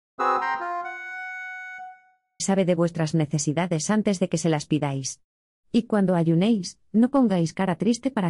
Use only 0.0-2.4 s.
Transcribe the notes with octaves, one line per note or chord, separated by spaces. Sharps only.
C4 F#4 G#4 B4 E6
G5 A#5 C6
F4
F#5